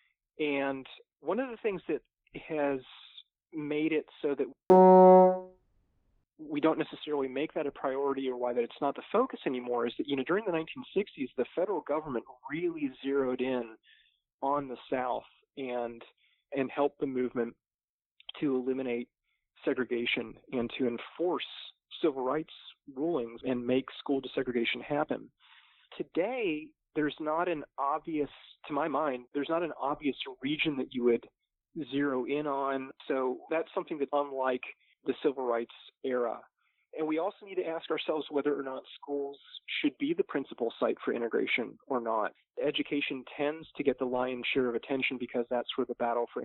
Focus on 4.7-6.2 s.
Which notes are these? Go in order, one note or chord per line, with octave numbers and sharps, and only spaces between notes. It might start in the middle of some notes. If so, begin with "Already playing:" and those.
Already playing: F#3